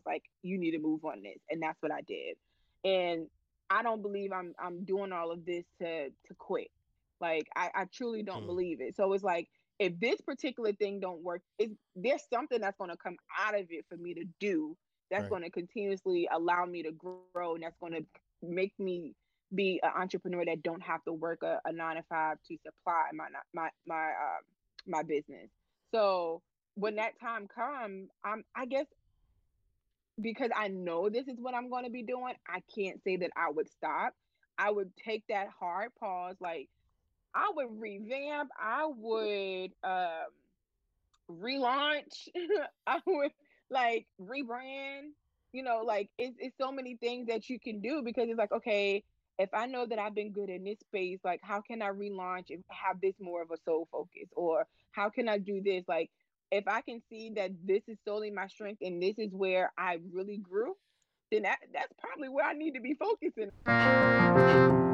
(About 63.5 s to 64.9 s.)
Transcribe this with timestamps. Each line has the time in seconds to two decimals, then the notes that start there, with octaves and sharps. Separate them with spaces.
63.67 A#2 A#3
63.85 C4
64.02 A#2
64.19 F3
64.35 C3 C4
64.53 C3
64.70 C3